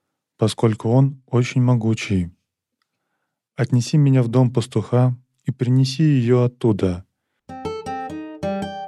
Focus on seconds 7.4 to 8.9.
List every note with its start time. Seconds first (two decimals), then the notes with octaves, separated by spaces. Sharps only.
7.49 C4
7.65 A4
7.86 C4
8.10 D#4
8.43 G3
8.62 G5